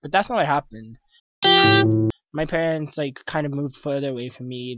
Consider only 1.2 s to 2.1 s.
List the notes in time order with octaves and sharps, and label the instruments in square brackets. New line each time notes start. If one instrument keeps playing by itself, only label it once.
[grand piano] F3 [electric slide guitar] G4
[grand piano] A2
A2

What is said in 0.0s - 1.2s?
but that's not what happened.